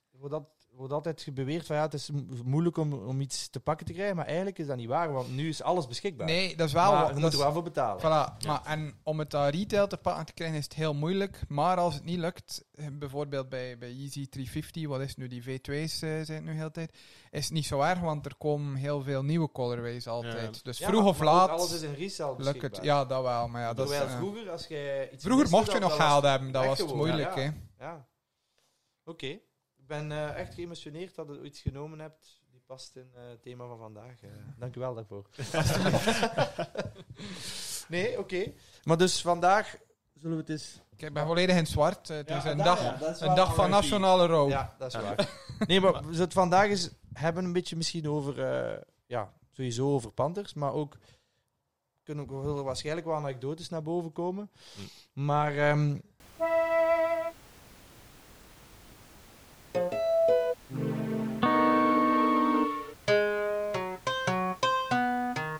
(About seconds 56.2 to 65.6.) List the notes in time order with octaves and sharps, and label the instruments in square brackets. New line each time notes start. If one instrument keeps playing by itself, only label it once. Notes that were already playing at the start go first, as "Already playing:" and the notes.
[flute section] E4 E5
[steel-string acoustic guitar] F3
E5
B4
[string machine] C3 D#3 A3
[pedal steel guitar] B3 D#4 [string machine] D4 A4 A#4 [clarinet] C#6
[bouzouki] G#3
F#3
C5
F#3
C5
B3
D#3